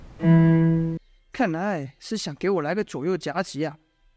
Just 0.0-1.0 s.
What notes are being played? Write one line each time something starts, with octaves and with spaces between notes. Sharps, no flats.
E3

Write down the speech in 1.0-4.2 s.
看来是想给我来个左右夹击啊！